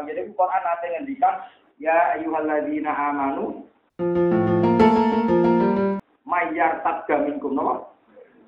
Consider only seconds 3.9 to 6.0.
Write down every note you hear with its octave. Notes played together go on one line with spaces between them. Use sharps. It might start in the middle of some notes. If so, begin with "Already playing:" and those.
F3
F3
A2
F3
A#3
A3 A#3 A4
A#3
A#3
F3
A#3
G3
G3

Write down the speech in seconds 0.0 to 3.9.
Jadi Quran nanti ngendikan ya ayyuhalladzina amanu